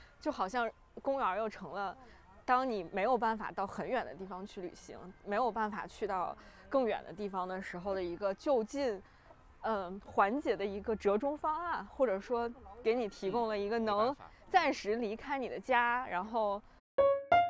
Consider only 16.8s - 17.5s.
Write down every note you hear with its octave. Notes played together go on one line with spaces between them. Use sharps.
C#5
F5